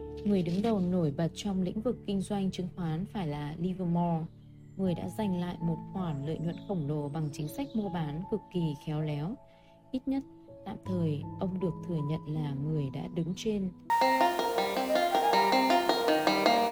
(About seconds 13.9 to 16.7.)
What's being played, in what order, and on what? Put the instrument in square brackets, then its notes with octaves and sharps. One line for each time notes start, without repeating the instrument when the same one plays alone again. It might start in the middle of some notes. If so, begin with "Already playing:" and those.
Already playing: [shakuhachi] A#5
[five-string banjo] C4
F4
A#4
G3
C4
[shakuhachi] D#5
[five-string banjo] F4 [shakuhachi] F5
[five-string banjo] A#4 [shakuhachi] G5
[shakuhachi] G#5
[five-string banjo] G3 [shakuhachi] A#5
[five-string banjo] C4
F4
A#4
D#3
G3
A#3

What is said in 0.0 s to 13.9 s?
người đứng đầu nổi bật trong lĩnh vực kinh doanh chứng khoán phải là Livermore, người đã giành lại một khoản lợi nhuận khổng lồ bằng chính sách mua bán cực kỳ khéo léo. Ít nhất tạm thời ông được thừa nhận là người đã đứng trên